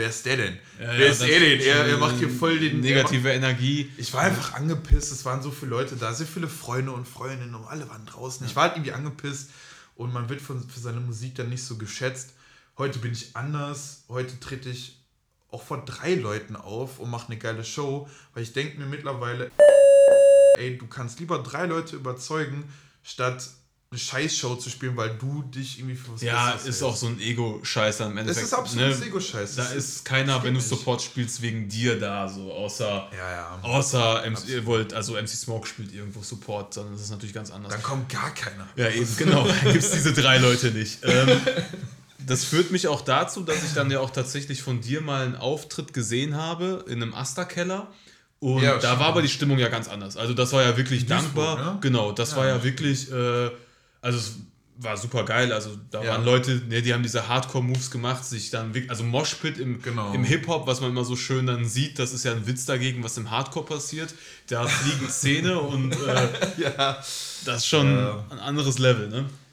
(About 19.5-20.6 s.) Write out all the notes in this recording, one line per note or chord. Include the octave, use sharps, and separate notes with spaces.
D5
C#5
C#5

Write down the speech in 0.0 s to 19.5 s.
wer ist der denn? Ja, wer ja, ist er denn? Er, er macht hier voll den Negative Energie. ich war einfach angepisst, es waren so viele Leute da, sehr viele Freunde und Freundinnen und alle waren draußen. Ich war halt irgendwie angepisst und man wird von, für seine Musik dann nicht so geschätzt. Heute bin ich anders, heute trete ich auch vor drei Leuten auf und mache eine geile Show, weil ich denke mir mittlerweile,